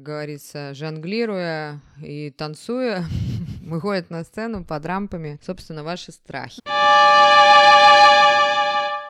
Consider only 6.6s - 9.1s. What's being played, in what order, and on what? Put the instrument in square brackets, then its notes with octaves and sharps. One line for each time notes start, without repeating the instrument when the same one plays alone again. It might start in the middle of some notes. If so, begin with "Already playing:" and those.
[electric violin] D5 G#5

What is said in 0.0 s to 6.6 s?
говорится, жонглируя и танцуя, выходят на сцену под рампами, собственно, ваши страхи.